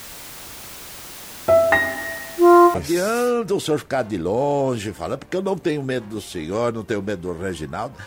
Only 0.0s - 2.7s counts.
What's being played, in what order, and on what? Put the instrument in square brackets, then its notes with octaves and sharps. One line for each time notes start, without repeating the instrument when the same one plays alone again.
[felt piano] E5
A#6
[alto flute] F4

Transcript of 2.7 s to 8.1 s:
Não adianta o senhor ficar de longe falando, porque eu não tenho medo do senhor, não tenho medo do Reginaldo.